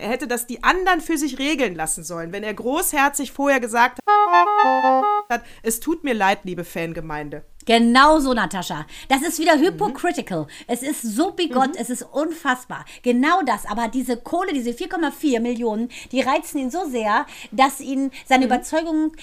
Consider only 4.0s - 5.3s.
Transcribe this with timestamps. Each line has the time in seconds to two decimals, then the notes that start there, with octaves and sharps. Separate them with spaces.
4.08 G#4 G#5
4.26 F4
4.33 A5
4.46 G#4
4.58 A5
4.64 C4
4.83 C4
5.02 G#4